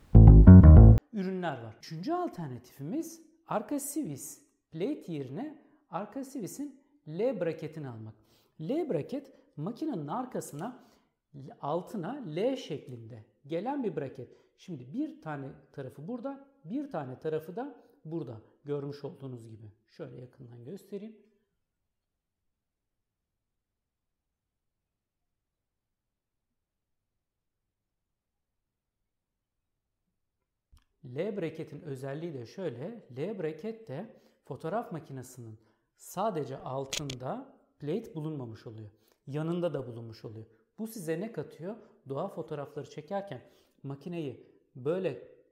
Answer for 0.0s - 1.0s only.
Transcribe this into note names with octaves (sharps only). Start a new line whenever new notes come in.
A1
G#1
F#2
D#2
A1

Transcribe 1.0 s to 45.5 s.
ürünler var. Üçüncü alternatifimiz Arka Swiss plate yerine Arka Swiss'in L braketini almak. L braket makinenin arkasına altına L şeklinde gelen bir braket. Şimdi bir tane tarafı burada, bir tane tarafı da burada görmüş olduğunuz gibi. Şöyle yakından göstereyim. L braketin özelliği de şöyle. L braket de fotoğraf makinesinin sadece altında plate bulunmamış oluyor. Yanında da bulunmuş oluyor. Bu size ne katıyor? Doğa fotoğrafları çekerken makineyi böyle